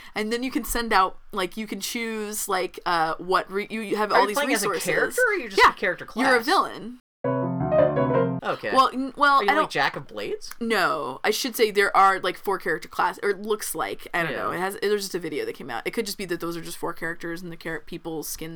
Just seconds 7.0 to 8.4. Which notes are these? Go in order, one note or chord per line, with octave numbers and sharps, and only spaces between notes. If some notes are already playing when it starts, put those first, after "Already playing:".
C3 B4 C#5
F3
D2
D#5
D2 C5 D5
C3 B4 C#5
B4
F3 A#4 C5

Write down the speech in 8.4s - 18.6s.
Okay. Well, n- well, Are you I don't like Jack of Blades? no, I should say there are like four character class, or it looks like I don't Yeah. know. It has there's just a video that came out. It could just be that those are just four characters and the char- people skin